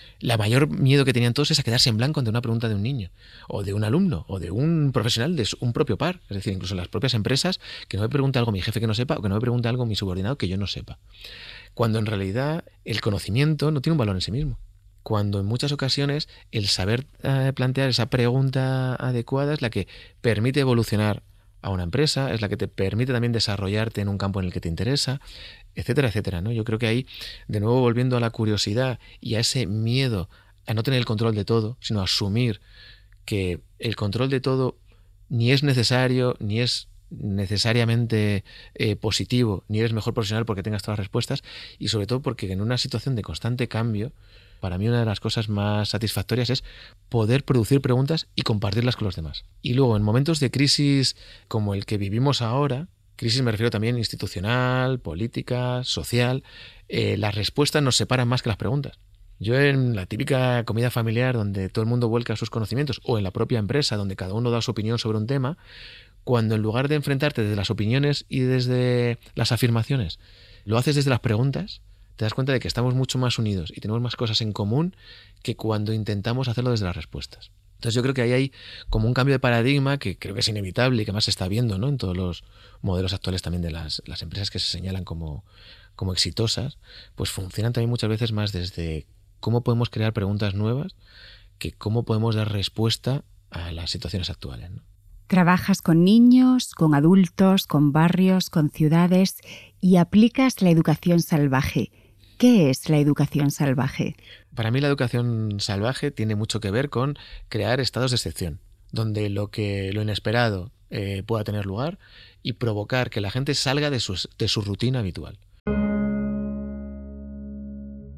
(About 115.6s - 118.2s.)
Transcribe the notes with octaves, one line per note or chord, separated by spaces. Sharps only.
C#2 G#3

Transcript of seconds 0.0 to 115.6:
La mayor miedo que tenían todos es a quedarse en blanco ante una pregunta de un niño, o de un alumno, o de un profesional de un propio par. Es decir, incluso en las propias empresas, que no me pregunte algo mi jefe que no sepa, o que no me pregunte algo mi subordinado que yo no sepa cuando en realidad el conocimiento no tiene un valor en sí mismo. Cuando en muchas ocasiones el saber eh, plantear esa pregunta adecuada es la que permite evolucionar a una empresa, es la que te permite también desarrollarte en un campo en el que te interesa, etcétera, etcétera. ¿no? Yo creo que ahí, de nuevo volviendo a la curiosidad y a ese miedo a no tener el control de todo, sino a asumir que el control de todo ni es necesario, ni es necesariamente eh, positivo, ni eres mejor profesional porque tengas todas las respuestas, y sobre todo porque en una situación de constante cambio, Para mí una de las cosas más satisfactorias es poder producir preguntas y compartirlas con los demás. Y luego, en momentos de crisis como el que vivimos ahora, crisis me refiero también institucional, política, social, eh, las respuestas nos separan más que las preguntas. Yo en la típica comida familiar donde todo el mundo vuelca sus conocimientos o en la propia empresa donde cada uno da su opinión sobre un tema, cuando en lugar de enfrentarte desde las opiniones y desde las afirmaciones, lo haces desde las preguntas, te das cuenta de que estamos mucho más unidos y tenemos más cosas en común que cuando intentamos hacerlo desde las respuestas. Entonces yo creo que ahí hay como un cambio de paradigma que creo que es inevitable y que más se está viendo ¿no? en todos los modelos actuales también de las, las empresas que se señalan como, como exitosas, pues funcionan también muchas veces más desde cómo podemos crear preguntas nuevas que cómo podemos dar respuesta a las situaciones actuales. Trabajas con niños, con adultos, con barrios, con ciudades y aplicas la educación salvaje. ¿Qué es la educación salvaje? Para mí la educación salvaje tiene mucho que ver con crear estados de excepción, donde lo que lo inesperado eh, pueda tener lugar y provocar que la gente salga de su rutina habitual.